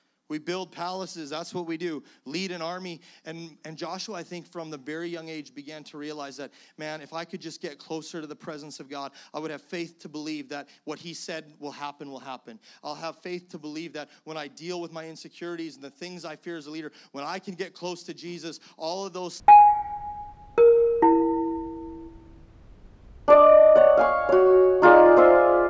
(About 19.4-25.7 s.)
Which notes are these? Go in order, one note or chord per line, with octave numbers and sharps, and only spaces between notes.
G#5
A#4
E4
D4 D5 D#5
C#5 F#5
F5 G#5 C#6
F#4 C#5
D#4 F4 G#4 D5
F4 C5 E5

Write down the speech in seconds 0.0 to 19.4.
We build palaces. That's what we do. Lead an army. And, and Joshua, I think, from the very young age, began to realize that, man, if I could just get closer to the presence of God, I would have faith to believe that what he said will happen will happen. I'll have faith to believe that when I deal with my insecurities and the things I fear as a leader, when I can get close to Jesus, all of those